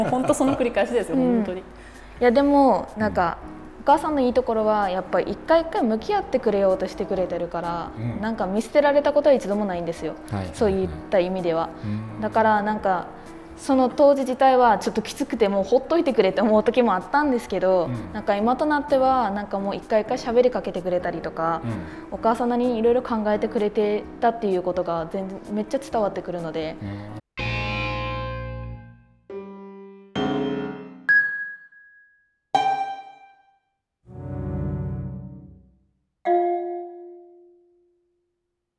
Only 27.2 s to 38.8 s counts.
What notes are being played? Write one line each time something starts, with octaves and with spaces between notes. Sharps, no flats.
A#1 C5 G#5
G3
B1 D3 G#3 C4 E5 G7
G#6
G5
C2 F#2 D3 F#3
F4 D#5 F5 F#5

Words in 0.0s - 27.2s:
もう本当その繰り返しですよ、うん。本当に。いやでもなんか、お母さんのいいところはやっぱり一回一回向き合ってくれようとしてくれてるから、うん。なんか見捨てられたことは一度もないんですよ、はい。そういった意味では。うん。だからなんかその当時自体はちょっときつくてもうほっといてくれって思う時もあったんですけど、うん。なんか今となってはなんかもう一回一回喋りかけてくれたりとか、うん。お母さんなりにいろいろ考えてくれてたっていうことが全然めっちゃ伝わってくるので、うん。